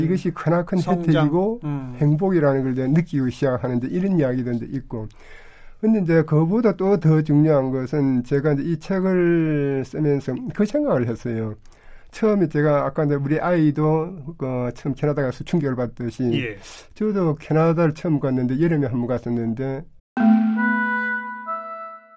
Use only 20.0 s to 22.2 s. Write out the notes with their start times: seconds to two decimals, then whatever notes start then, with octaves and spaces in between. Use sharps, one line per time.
20.17 A3 B3
20.58 B4
21.47 E5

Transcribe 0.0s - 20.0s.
이것이 크나큰 성장. 혜택이고 음. 행복이라는 걸 느끼고 시작하는데 이런 이야기도 이제 있고 근데 이제 그보다 또 더 중요한 것은 제가 이제 이 책을 쓰면서 그 생각을 했어요. 처음에 제가 아까 이제 우리 아이도 그 처음 캐나다 가서 충격을 받듯이 예. 저도 캐나다를 처음 갔는데 여름에 한 번 갔었는데